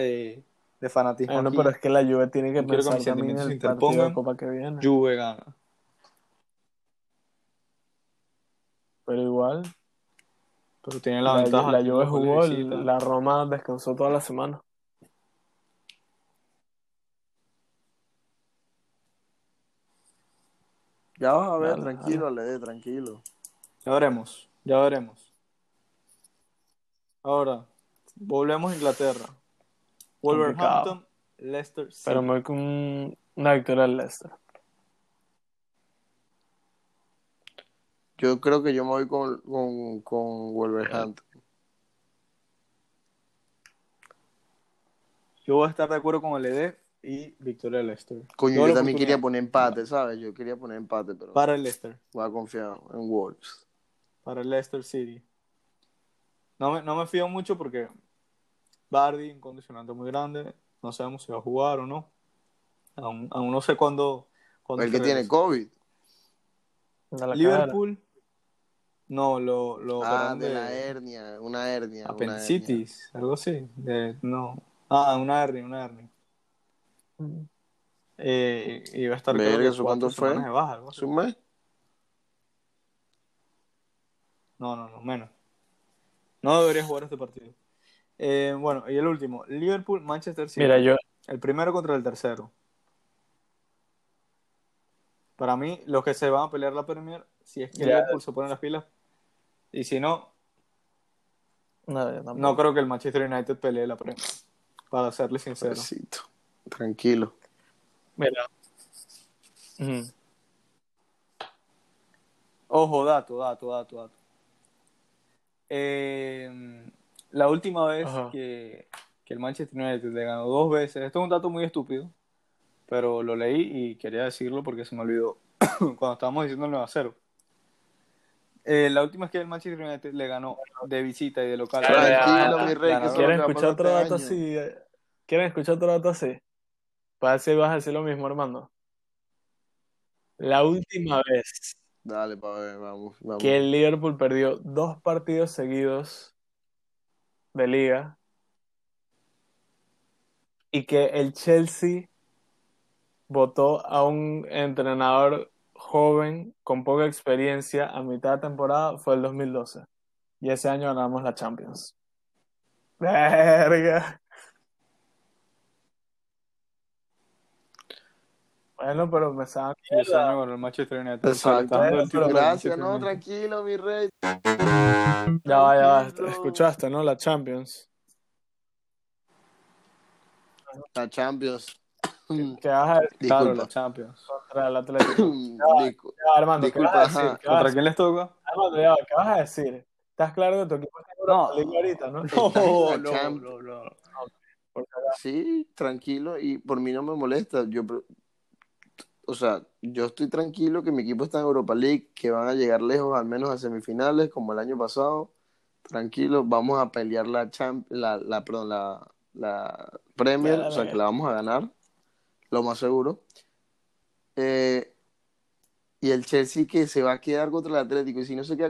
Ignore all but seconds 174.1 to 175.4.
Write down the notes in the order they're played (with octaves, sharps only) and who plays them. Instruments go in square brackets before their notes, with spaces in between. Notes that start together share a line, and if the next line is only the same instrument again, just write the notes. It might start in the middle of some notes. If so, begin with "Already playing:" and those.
[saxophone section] F#2
A2
F#2
[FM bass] E3
[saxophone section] G#2
[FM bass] D3
C#3
B2
D3
E3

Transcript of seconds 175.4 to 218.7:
Ya va, ya va. Escuchaste, ¿no? La Champions. La Champions. ¿Qué vas a decir Claro, los Champions. contra el Atlético? Ya, Armando, ¿qué Disculpa, vas a decir? ajá. ¿Qué a ¿Contra quién les toca? Armando, ya ¿qué vas a decir? ¿Estás claro que tu equipo está en Europa No. League ahorita, no? No, la no. Sí, tranquilo, y por mí no me molesta. Yo, o sea, yo estoy tranquilo que mi equipo está en Europa League, que van a llegar lejos, al menos a semifinales, como el año pasado. Tranquilo, vamos a pelear la champ la, la, perdón, la, la Premier, La- la- o sea, que la vamos a ganar, lo más seguro. Eh, Y el Chelsea que se va a quedar contra el Atlético. Y si no se queda